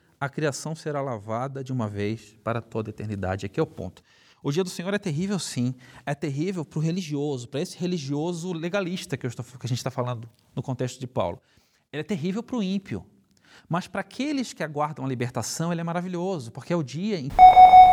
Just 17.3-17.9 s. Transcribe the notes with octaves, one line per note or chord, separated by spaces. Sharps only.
F#5
F#5
F#5